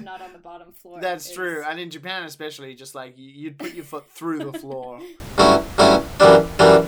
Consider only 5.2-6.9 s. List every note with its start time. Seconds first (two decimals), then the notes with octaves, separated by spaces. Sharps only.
5.38 G2 F#3 A3 C#4 E4
5.78 G2 F#3 A3 C#4 E4
6.20 F#2 E3 G3 D4
6.59 F#2 E3 G3 D4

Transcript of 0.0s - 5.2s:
not on the bottom floor. That's It's- true, and in Japan especially, just like you- you'd put your foot through the floor.